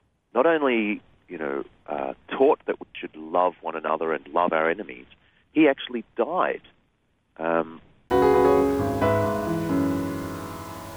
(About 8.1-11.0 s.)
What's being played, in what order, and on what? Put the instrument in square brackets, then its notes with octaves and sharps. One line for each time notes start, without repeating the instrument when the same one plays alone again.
[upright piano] C#2 F#4 B4
G#4
C#2 F#4 B4
G#4 C#5
F#2
G#1
G#2 B4 E5
G#2
E3
F#2